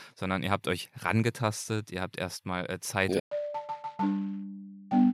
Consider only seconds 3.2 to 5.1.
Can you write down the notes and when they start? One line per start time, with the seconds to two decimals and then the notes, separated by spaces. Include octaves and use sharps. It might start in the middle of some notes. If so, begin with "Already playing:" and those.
3.31 D5
3.54 A5
3.69 A5
3.84 A5
3.99 G3 D4 A5
4.91 G3 B3 D4 G5